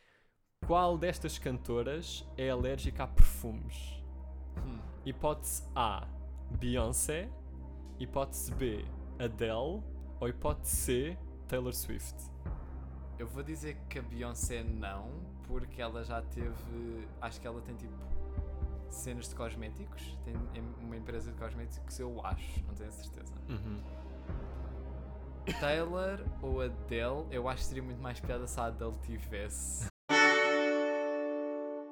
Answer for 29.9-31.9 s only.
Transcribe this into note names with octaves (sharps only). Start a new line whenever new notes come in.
D4 F#4 A4